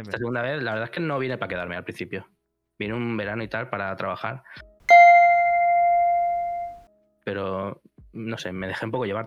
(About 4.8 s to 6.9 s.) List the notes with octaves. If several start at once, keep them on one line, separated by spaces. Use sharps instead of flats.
F5 C7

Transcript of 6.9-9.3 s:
pero no sé, me dejé un poco llevar.